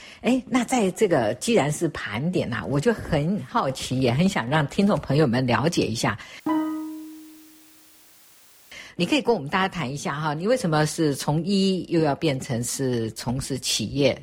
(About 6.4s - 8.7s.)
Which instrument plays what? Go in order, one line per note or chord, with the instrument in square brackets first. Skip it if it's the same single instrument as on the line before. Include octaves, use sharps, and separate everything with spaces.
[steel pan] D#4 B5